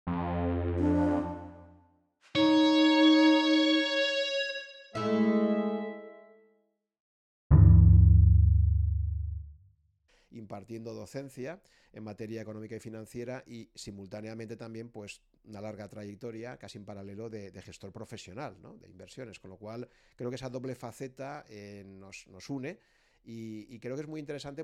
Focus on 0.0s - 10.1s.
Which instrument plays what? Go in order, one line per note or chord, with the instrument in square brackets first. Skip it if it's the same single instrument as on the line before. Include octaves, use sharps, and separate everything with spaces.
[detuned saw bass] F2
[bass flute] D4
[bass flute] D#4 [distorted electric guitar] C#5
[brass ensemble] G#3 E5 [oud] A3 E4
[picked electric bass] D2 G2 D3 E3